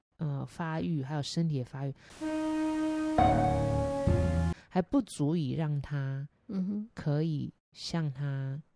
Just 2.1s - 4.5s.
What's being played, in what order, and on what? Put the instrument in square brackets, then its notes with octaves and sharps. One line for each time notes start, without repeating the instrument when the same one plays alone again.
[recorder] D#4
[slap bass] D1 D#2 A#3 [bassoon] C#4 [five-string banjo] F#5
[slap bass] E2 [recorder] F4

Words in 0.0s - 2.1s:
呃，发育还有身体的发育